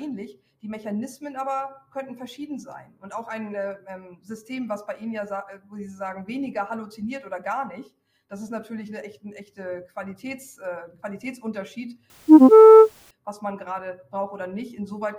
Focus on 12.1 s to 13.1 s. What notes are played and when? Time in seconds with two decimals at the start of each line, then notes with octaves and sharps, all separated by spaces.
12.29 D#4
12.40 C4
12.50 A4